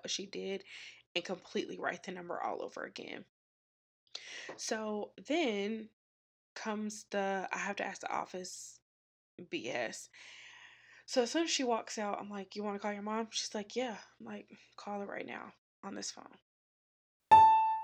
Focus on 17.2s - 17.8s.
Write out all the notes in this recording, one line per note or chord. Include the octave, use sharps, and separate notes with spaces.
A5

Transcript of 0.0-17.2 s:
what she did and completely write the number all over again. So then comes the I have to ask the office BS. So as soon as she walks out, I'm like, You want to call your mom? She's like, Yeah. I'm like, Call her right now on this phone.